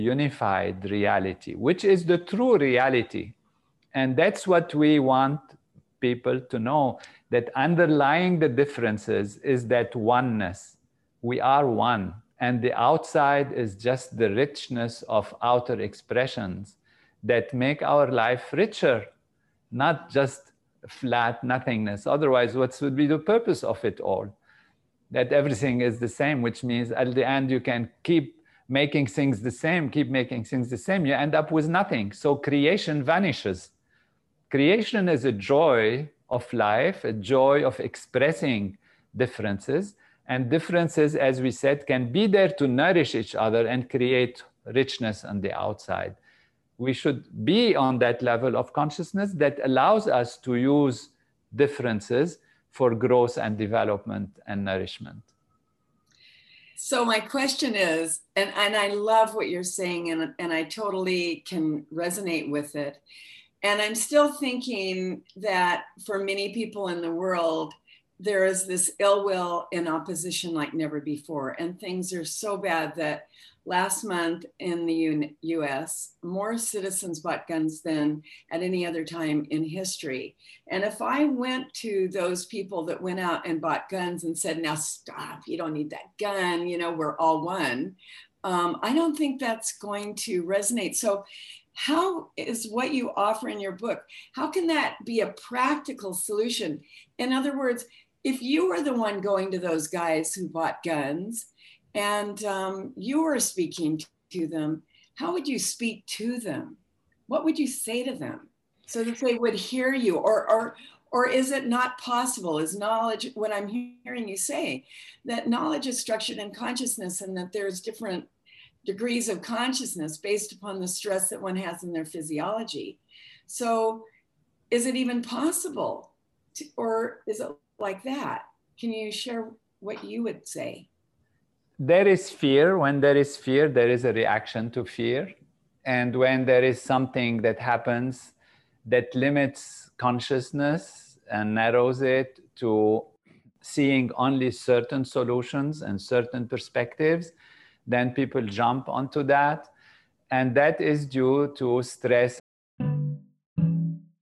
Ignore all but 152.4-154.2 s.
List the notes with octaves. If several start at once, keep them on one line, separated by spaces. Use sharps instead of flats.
D3 G3 B3
E3 G3 C#4